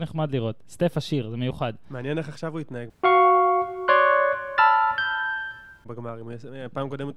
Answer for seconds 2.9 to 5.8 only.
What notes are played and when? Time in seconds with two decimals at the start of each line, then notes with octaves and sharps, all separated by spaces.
3.04 F#4 F5 C#6
3.88 C#5 D5 C6 F#6
4.58 A5 B5 E6 F6 A6
4.98 G6